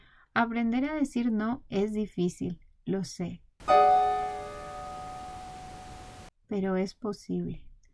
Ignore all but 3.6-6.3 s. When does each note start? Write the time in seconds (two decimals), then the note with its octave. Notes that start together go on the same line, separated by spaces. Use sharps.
3.68 G#4 D5 F#5 D#6